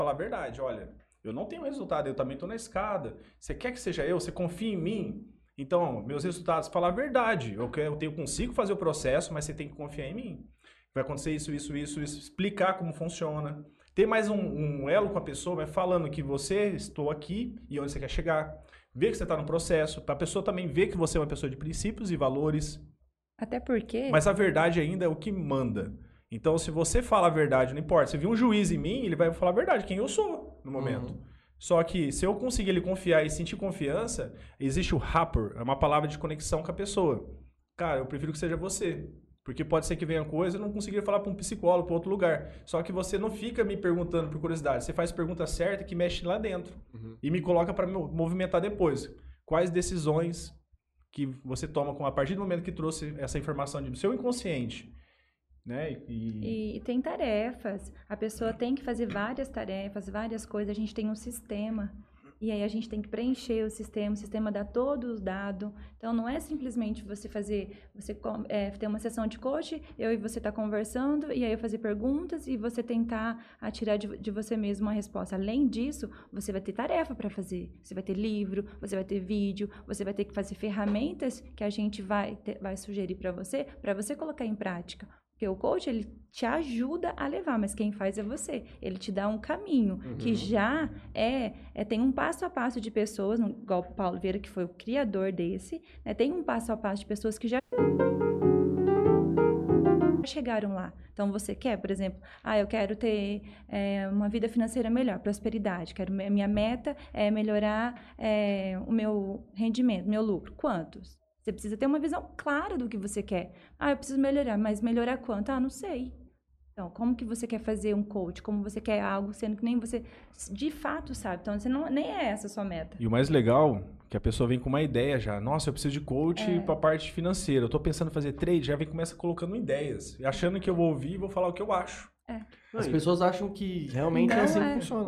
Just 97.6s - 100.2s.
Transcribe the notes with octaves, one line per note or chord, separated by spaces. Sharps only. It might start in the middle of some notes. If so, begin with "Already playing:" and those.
B4
F#2 D3 F#3 G#4 A#4
A#4 C5
G#4 A#4
F#2 D3 F#3 F#4 G#4
F#4
G4
G#4
E2 C#3 E3 G3 G4 A4
G#4 A#4
E2 C#3 E3 G3 F#4 G#4
F4 G4
D#4 F4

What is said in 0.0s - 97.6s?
falar a verdade. Olha, eu não tenho resultado, eu também estou na escada. Você quer que seja eu? Você confia em mim? Então, meus resultados, falar a verdade. Eu, quero, eu tenho- consigo fazer o processo, mas você tem que confiar em mim. Vai acontecer isso, isso, isso, isso. Explicar como funciona. Ter mais um, um elo com a pessoa, vai falando que você estou aqui e onde você quer chegar. Ver que você está no processo. Para a pessoa também ver que você é uma pessoa de princípios e valores. Até porque. Mas a verdade ainda é o que manda. Então, se você fala a verdade, não importa. Se vir um juiz em mim, ele vai falar a verdade, quem eu sou no momento. Só que se eu conseguir ele confiar e sentir confiança, existe o rapport, é uma palavra de conexão com a pessoa. Cara, eu prefiro que seja você. Porque pode ser que venha coisa e eu não conseguir falar para um psicólogo, para outro lugar. Só que você não fica me perguntando por curiosidade. Você faz pergunta certa que mexe lá dentro. Uhum. E me coloca para movimentar depois. Quais decisões que você toma com a partir do momento que trouxe essa informação do seu inconsciente, né? E, E tem tarefas. A pessoa tem que fazer várias tarefas, várias coisas. A gente tem um sistema. E aí a gente tem que preencher o sistema, o sistema dá todos os dados. Então não é simplesmente você fazer, você é, ter uma sessão de coach, eu e você tá conversando, e aí eu fazer perguntas e você tentar atirar de, de você mesmo uma resposta. Além disso, você vai ter tarefa para fazer. Você vai ter livro, você vai ter vídeo, você vai ter que fazer ferramentas que a gente vai, ter, vai sugerir para você, para você colocar em prática. Porque o coach, ele te ajuda a levar, mas quem faz é você. Ele te dá um caminho uhum. que já é, é, tem um passo a passo de pessoas, igual o Paulo Vieira, que foi o criador desse, né, tem um passo a passo de pessoas que já